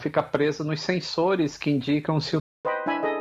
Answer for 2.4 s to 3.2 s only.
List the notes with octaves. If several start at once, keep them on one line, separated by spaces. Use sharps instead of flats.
B4 C5 D#5 G5 B5
D4 E4 E5 G#5 B5
G#4 A4 D#5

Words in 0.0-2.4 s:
fica presa nos sensores que indicam se o